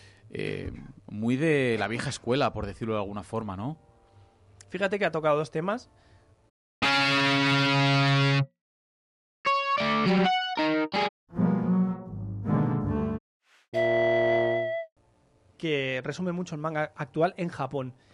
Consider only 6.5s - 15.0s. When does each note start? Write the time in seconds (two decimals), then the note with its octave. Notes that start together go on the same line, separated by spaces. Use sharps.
6.83 C#3 C#4
9.46 C#5
9.78 A3 D5
10.06 F#3 G3
10.25 F#5
10.57 D#4 A#4
10.94 G3 G#4
11.34 B2 F3 G3 G#3 A#3 B3
11.65 F#3
12.06 G#1
12.46 G#2 B2 D3 D#3 G#3 A#3
12.81 D2 G2 D3 A3
13.74 A#2 E5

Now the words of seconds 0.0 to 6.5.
Eh, muy de la vieja escuela, por decirlo de alguna forma, ¿no? Fíjate que ha tocado dos temas